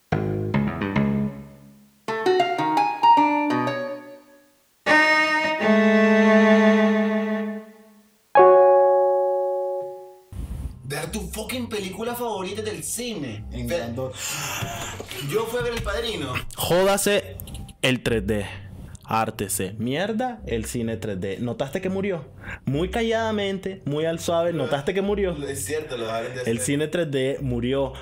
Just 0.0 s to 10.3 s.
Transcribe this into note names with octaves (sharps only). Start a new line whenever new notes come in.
G#1
C#2
E2
G2
C#2
A3
F#4
F5
D#3
G#5
A#5
D4
B2
C#5
D#4
G#3 A3
F#4 C#5 G#5